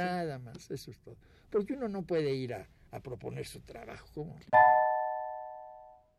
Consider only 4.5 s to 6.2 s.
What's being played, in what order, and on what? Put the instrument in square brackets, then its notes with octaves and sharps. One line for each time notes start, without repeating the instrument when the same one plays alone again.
[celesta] D#5 F#5 A5 B5 A6